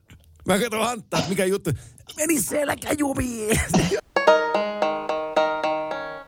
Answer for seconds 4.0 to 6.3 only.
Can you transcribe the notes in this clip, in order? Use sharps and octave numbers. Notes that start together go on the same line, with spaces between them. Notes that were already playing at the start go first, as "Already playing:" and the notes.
C#5
D#4 A#4 D#5
G#3
D#3
D#3
D#3 A#4 D#5
D#3
C#4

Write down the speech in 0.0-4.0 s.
Mä katson Anttaa, että mikä juttu. Meni selkä jumiin.